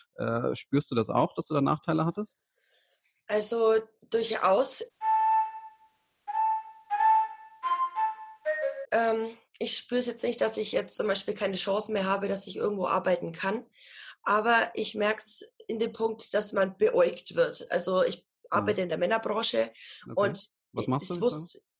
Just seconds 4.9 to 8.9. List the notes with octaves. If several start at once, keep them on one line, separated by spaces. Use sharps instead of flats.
A5
G#5
A5
G#5
A5
C6
A5
D#5
C#5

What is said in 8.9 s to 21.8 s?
Ähm, ich spüre jetzt nicht, dass ich jetzt zum Beispiel keine Chance mehr habe, dass ich irgendwo arbeiten kann. Aber ich merke es in dem Punkt, dass man beäugt wird. Also ich arbeite hm. in der Männerbranche okay. und Was machst ich, du wusste,